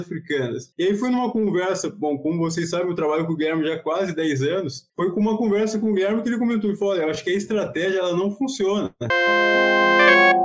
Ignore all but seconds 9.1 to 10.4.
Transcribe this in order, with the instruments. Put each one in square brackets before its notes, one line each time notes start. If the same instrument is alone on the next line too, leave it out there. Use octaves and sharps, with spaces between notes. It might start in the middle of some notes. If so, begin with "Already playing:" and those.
Already playing: [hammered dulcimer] F4 [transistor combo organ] C5
[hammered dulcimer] G#3
C4
F3
[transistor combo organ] D5
[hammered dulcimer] F#3 [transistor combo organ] C#5